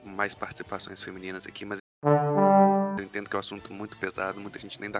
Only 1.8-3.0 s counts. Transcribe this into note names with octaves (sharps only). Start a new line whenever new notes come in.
D3
G3